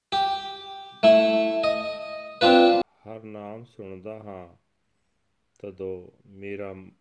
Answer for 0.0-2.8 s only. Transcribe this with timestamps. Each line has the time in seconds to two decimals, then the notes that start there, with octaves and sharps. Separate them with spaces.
0.12 G4
1.03 A3 E4
1.64 D#5
2.41 C4 D4 F4 B4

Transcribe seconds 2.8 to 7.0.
ਹਰ ਨਾਮ ਸੁਣਦਾ ਹਾਂ, ਤਦੋਂ ਮੇਰਾ